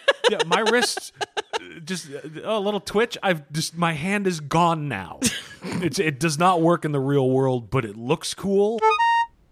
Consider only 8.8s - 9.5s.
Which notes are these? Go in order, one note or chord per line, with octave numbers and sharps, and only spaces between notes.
A4
D#6
A#5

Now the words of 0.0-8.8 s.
yeah, my wrist uh, just uh, a little twitch. I've just my hand is gone now. It's it does not work in the real world, but it looks cool.